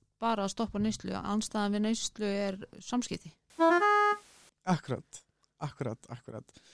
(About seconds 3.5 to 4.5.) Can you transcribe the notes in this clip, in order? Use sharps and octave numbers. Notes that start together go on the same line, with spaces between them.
E4
F4
G#4